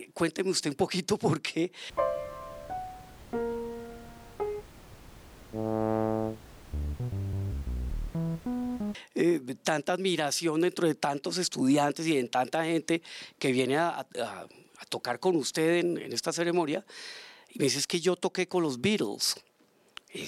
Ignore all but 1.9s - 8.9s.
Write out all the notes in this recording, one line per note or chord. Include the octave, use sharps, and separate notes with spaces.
C5 D5 E5 C6
F#5
A#3
G#4
A2
D2
B2
G2
G2
C#2
B1
D#1
E3
B3
G#3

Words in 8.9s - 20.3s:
eh, tanta admiración dentro de tantos estudiantes y de tanta gente que viene a, tocar con usted en, esta ceremonia. Y me dice, es que yo toqué con los Beatles. ¿En